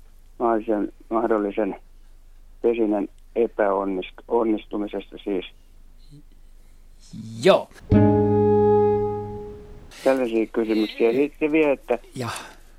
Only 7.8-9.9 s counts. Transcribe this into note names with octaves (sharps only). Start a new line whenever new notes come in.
G#2 G#3 D4 G#4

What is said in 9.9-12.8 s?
Tällaisia kysymyksiä. Sitten vielä, että, ja.